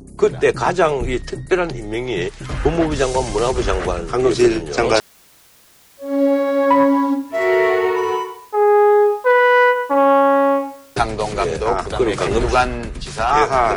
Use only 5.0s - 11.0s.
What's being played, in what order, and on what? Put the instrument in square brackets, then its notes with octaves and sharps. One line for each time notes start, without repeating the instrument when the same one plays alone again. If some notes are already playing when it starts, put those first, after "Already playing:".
[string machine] C#4 [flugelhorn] C#5
[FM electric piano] B5
[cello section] F#4 A4 A#4 [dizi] E5
[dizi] B5
[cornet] G#4
B4
C#4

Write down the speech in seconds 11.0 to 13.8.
장동 감독, 예. 아, 그다음에 김두관 지사, 아하.